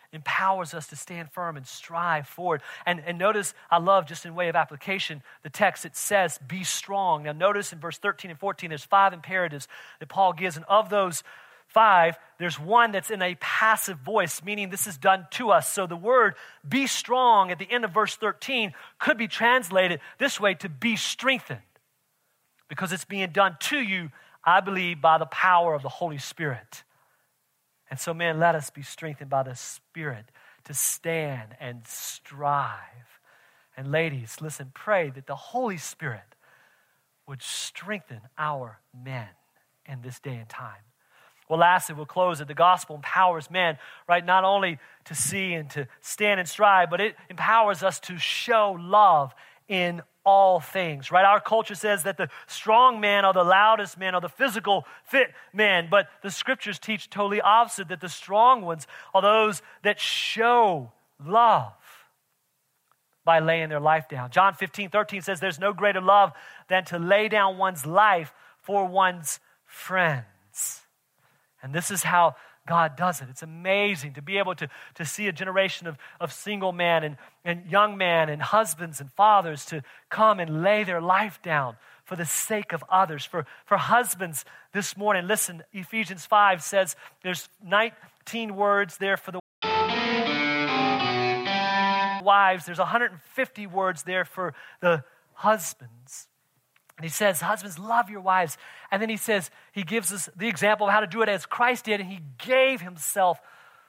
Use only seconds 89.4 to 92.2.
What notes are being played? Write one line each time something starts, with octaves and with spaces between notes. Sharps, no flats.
F#2 A4
A#3 B3
D3
C4 G#4
B2 F#4
G3